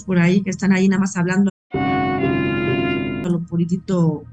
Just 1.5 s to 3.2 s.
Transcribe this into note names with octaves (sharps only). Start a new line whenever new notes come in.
G#1 F#2 C#3 F#4 F#5
G#1 F#2 C#3 F4 F5
G#1 F#2 C#3